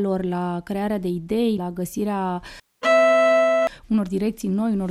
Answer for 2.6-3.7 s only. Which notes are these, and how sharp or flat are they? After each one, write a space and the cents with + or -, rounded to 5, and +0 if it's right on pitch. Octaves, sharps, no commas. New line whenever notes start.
C4 -20 E5 +0